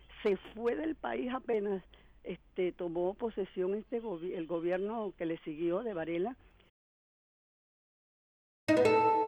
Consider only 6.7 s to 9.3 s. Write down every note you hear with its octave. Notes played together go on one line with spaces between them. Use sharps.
D#4
B3
A4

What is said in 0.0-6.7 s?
se fue del país apenas este tomó posesión este el gobierno que le siguió de Varela